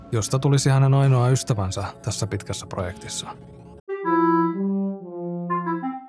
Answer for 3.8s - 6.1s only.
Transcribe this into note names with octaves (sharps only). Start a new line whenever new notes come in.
G4
F3 E4
G3
F3
F4
E4
C4